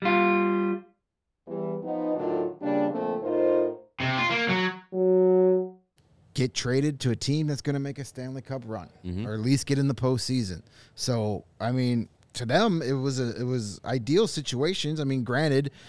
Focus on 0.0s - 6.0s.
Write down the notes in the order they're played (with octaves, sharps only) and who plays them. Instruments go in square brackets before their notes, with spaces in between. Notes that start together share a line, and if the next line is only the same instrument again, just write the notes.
[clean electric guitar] G3 F4
[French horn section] E2 E3 G3
F3 B3 D#4
A2 D3 D#3 F#3 D4 F4
A#2 C#3 G3 D4
A#2 D3 F3 A3 C4
A2 D#4 F4 A#4 C5
[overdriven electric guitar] C3
F4
A#3
F#3
[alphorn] F#3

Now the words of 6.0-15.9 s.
get traded to a team that's going to make a Stanley Cup run mm-hmm. or at least get in the postseason. So, I mean, to them, it was a it was ideal situations. I mean, granted,